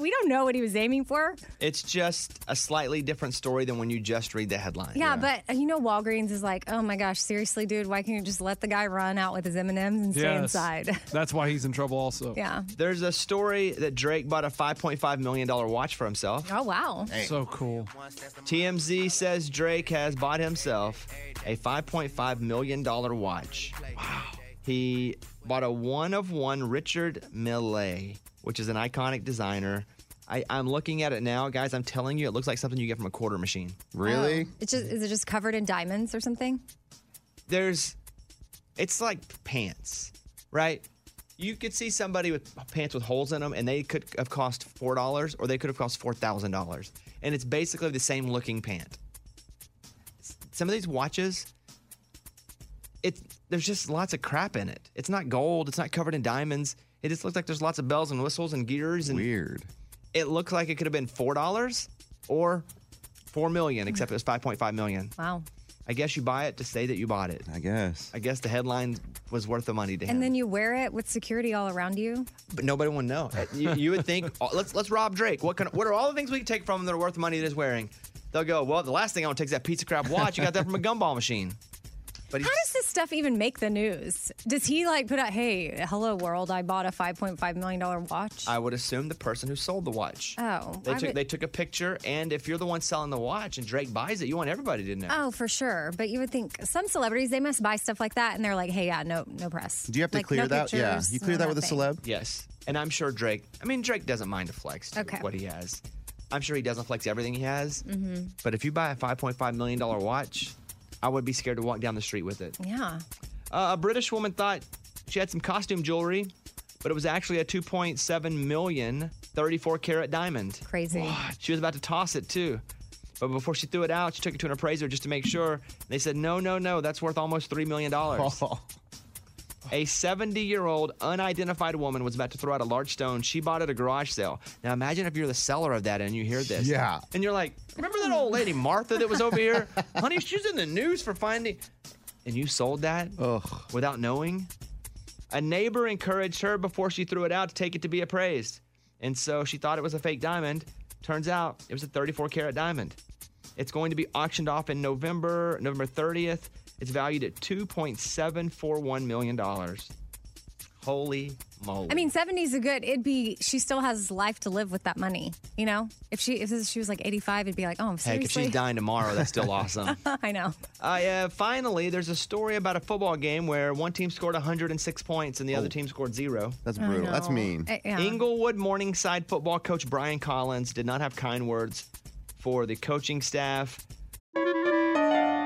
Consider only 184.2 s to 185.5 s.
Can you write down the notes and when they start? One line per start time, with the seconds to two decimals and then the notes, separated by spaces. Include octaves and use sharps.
184.35 E4 C#5
184.45 F4
184.54 E4
184.63 F4 D5
184.71 E4
184.95 D4 D#5
185.11 F#5
185.15 F5